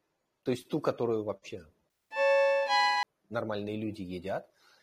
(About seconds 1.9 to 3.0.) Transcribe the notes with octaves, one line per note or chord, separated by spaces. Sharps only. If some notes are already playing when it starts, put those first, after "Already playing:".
C#5 A5
G#5 B5